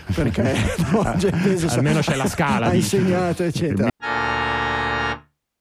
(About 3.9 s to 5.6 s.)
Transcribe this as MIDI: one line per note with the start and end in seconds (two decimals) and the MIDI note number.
4.02 5.12 38
4.02 5.12 46
4.02 5.12 69
4.02 5.12 80
4.02 5.12 82
4.02 5.12 89